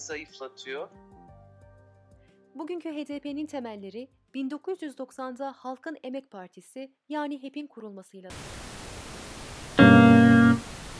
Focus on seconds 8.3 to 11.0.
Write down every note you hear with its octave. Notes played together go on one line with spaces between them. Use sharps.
G2 B2 A#3 C#4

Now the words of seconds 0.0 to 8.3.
zayıflatıyor. Bugünkü HDP'nin temelleri 1990'da Halkın Emek Partisi yani HEP'in kurulmasıyla